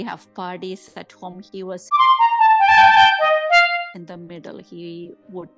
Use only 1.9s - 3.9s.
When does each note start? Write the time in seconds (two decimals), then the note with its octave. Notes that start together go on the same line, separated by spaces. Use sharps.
1.92 D6
1.98 C6
2.19 A#5
2.39 A5
2.59 G5
2.68 A5
2.77 G5
2.88 A5
2.97 G5
3.19 D#5
3.50 F5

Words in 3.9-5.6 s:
in the middle. He would